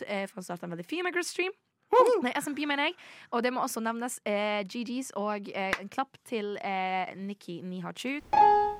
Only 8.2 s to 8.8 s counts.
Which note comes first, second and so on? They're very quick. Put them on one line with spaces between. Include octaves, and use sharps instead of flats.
G#5 A5 G#4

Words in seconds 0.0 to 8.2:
eh, for han startet en veldig fin microstream. Nei, SMP, mener jeg. Og det må også nevnes eh, GGs og eh, en klapp til eh, Nikki Nihachu,